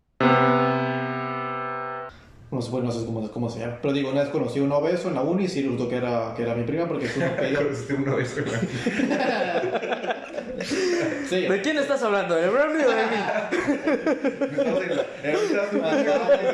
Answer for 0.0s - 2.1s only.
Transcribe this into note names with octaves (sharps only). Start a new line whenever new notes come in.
C3 B3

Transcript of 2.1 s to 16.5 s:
No sé, bueno, no sé cómo, cómo se llama. Pero digo, una vez conocí a un obeso en la uni y sí resultó que era, que era mi prima porque es un apellido. Conociste una vez, güey. sí. ¿De quién estás hablando? ¿De Brownie o de mí? En la- en un en